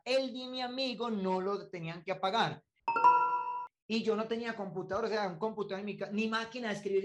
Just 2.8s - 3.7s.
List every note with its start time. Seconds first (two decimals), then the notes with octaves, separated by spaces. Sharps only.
2.88 A#5
2.96 B4
3.04 B5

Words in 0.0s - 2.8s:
Él y mi amigo no lo tenían que apagar.